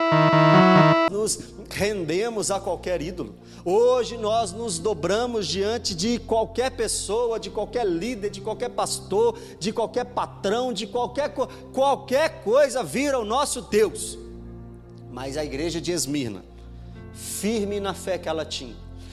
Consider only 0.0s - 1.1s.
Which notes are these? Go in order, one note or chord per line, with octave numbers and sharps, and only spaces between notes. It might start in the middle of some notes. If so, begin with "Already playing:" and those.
Already playing: E4
D#3
D#3
F#3
D#3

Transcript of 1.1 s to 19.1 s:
nos rendemos a qualquer ídolo. Hoje nós nos dobramos diante de qualquer pessoa, de qualquer líder, de qualquer pastor, de qualquer patrão, de qualquer, qualquer coisa vira o nosso Deus. Mas a igreja de Esmirna, firme na fé que ela tinha,